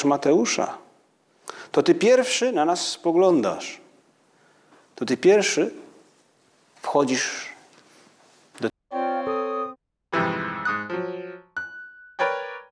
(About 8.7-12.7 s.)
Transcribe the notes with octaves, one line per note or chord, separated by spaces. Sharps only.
C4 F4 C#5 D5 G5
A4 D#6
F2 G#2 C3 E3 G3
G#2 D#6 F#6
F3 F#3
F#6
A#4 B4 C#5 D5 G5